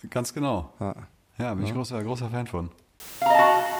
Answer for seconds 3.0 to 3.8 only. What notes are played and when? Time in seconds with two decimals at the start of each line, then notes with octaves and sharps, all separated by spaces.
3.21 F5
3.26 A#5
3.30 D#5
3.34 A5
3.39 F#4